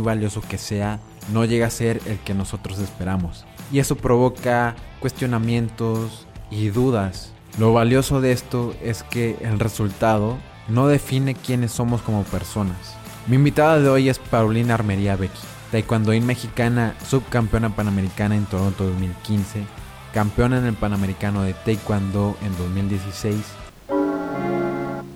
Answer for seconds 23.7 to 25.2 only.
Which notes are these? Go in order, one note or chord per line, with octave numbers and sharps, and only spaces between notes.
F2 A3 C#4 D4 G4 C#5
C#3 G3 F4